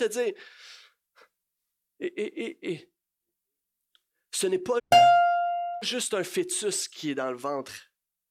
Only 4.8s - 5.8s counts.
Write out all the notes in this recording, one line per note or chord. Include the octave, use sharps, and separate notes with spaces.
F5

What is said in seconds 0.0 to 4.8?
dire, ce n'est pas